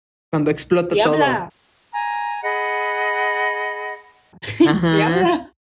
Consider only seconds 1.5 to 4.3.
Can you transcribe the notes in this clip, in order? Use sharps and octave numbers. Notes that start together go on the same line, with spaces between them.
G#5 A#5
G#4 D#5 F#5 B5